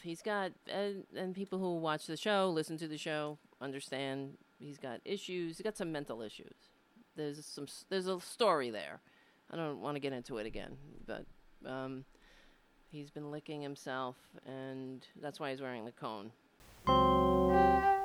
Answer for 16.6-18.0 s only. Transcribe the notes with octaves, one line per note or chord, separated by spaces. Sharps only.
C#2 F#3 C4 C6
G4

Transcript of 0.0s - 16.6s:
He's got and, and people who watch the show, listen to the show, understand he's got issues. He's got some mental issues. There's some there's a story there. I don't want to get into it again, but um, he's been licking himself, and that's why he's wearing the cone.